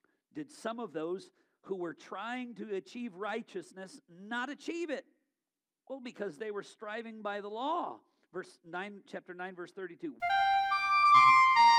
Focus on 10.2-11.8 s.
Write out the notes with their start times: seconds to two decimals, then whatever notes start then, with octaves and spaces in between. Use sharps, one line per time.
10.22 F5
10.29 G5
10.71 D6
11.05 D6
11.14 C6
11.56 A#5